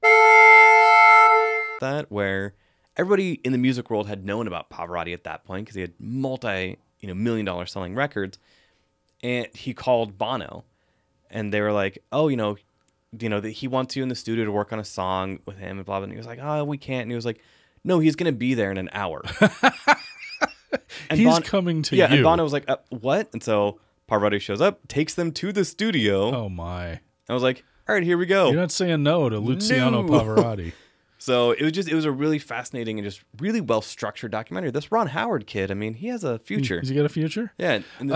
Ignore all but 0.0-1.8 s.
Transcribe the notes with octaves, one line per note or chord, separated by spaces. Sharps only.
A4 F5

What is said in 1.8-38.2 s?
that where everybody in the music world had known about Pavarotti at that point because he had multi you know million dollar selling records, and he called Bono, and they were like, oh you know, you know that he wants you in the studio to work on a song with him and blah blah. And he was like, oh we can't. And he was like, no, he's gonna be there in an hour. And He's Bon- coming to yeah, you. and Bono was like, uh, what? And so Pavarotti shows up, takes them to the studio. oh my. I was like, all right, here we go. You're not saying no to Luciano No. Pavarotti. So it was just it was a really fascinating and just really well structured documentary. This Ron Howard kid, I mean, he has a future. Has he got a future? Yeah, and this,